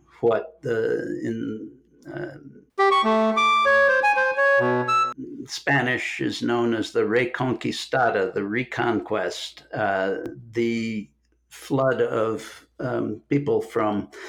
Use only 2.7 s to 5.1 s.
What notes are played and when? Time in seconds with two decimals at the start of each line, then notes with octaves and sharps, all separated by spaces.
2.79 G4
2.91 C#6
3.04 A3
3.37 D6
3.65 C#5
3.88 C5
4.03 G#5
4.16 C5
4.38 C#5
4.59 B2
4.88 E6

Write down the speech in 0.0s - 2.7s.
what the in uh,